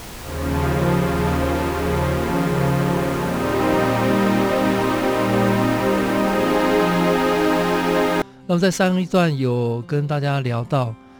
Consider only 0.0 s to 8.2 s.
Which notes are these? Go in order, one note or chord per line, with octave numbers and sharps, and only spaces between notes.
D#2 C#3 F3
A#2 G3 C4 D#4
F3 C4 D#4 G#4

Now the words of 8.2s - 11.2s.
那么在上一段有跟大家聊到，